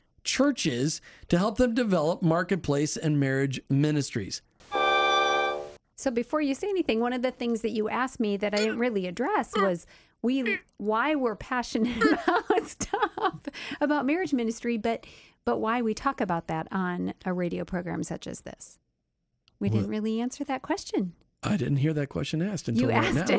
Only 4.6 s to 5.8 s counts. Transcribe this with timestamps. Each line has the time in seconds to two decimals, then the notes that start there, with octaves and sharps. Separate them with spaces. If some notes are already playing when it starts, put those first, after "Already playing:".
4.74 D2 G5 D6